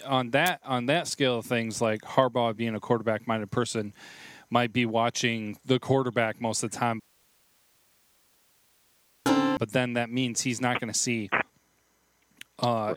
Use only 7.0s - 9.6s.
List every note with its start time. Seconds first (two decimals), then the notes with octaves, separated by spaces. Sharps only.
9.26 D3 C4 C#4 D#4 A4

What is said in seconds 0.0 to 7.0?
on that on that scale of things, like Harbaugh being a quarterback minded person, might be watching the quarterback most of the time,